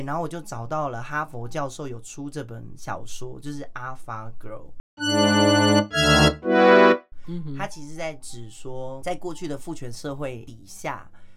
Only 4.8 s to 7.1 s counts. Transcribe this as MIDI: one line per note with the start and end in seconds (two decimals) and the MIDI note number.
4.99 5.79 44
4.99 5.79 62
4.99 5.79 90
5.93 6.28 38
5.93 6.28 50
5.93 6.28 51
5.93 6.28 76
5.93 6.28 89
5.93 6.28 92
6.44 6.91 55
6.44 6.91 59
6.44 6.91 64
6.44 6.91 66
6.44 6.91 71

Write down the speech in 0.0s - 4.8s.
然后我就找到了哈佛教授有出这本小说，就是《Alpha Girl》。